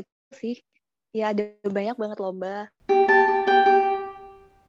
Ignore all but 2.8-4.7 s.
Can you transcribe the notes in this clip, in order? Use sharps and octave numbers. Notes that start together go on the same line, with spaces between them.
G4
G4 A5
G4
G4 G5
G4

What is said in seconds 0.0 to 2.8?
kecil sih. Ya ada banyak banget lomba.